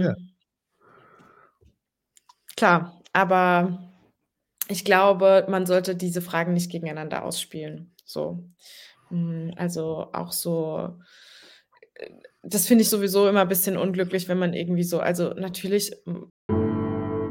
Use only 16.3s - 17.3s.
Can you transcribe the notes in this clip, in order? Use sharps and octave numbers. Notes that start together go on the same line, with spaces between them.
G1 A2